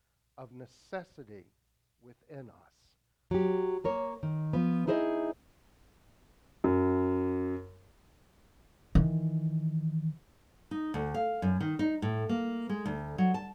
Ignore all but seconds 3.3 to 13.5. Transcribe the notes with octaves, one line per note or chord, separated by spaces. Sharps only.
F#3 G4
A#3 A#4 C#5
D#3
F3 B3
D#4 E4 G#4 C5 D5 D#5
F#2
D#3 E3
D#4
D2
F5
F#2
D#3
D#4
A2
A#3
G#3
D2
F#3
A5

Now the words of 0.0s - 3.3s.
Of necessity within us.